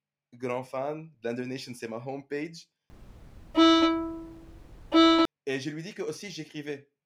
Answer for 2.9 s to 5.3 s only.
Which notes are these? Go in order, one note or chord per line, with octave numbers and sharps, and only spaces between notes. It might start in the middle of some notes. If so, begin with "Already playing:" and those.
E4
E4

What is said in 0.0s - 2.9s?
grand fan, Blender Nation, c'est ma homepage.